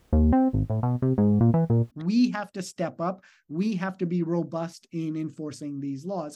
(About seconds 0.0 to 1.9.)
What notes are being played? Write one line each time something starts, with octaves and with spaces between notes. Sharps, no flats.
D#2
C4
G#1
A2
B2
C3
G#2
A#2
E3
A#2